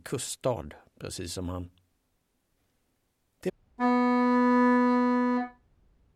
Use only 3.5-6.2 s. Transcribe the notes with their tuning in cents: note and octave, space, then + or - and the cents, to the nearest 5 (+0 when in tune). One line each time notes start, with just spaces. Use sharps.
B3 +0